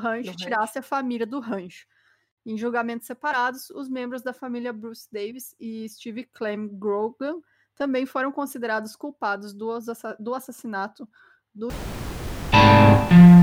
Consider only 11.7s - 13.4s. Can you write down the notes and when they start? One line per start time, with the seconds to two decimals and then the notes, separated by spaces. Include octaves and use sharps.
12.53 G#2 C3 A3 D5 A5 B5
13.11 F3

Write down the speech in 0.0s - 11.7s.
rancho, do tirasse rancho. a família do rancho. Em julgamentos separados, os membros da família Bruce Davis e Steve Clem Grogan também foram considerados culpados do, do assassinato do